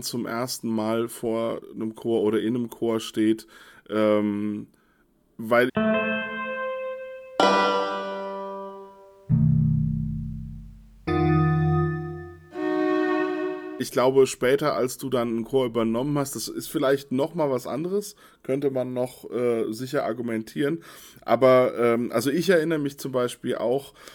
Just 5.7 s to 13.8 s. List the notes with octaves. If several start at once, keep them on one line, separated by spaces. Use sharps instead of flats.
A3
C5
G3 B4
F#1 B2 D#3 A3
F2 D#3 F4 F#5 D#6 A6
D#4 F#4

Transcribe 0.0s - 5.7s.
zum ersten Mal vor einem Chor oder in einem Chor steht. Ähm, weil